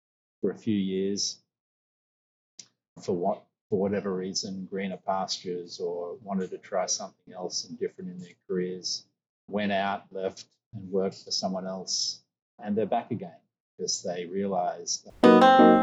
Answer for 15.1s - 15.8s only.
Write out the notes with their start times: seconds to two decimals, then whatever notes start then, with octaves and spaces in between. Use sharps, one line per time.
15.23 F#3 A#3 B3 D#4
15.41 C4
15.58 F#3 A#3 D#4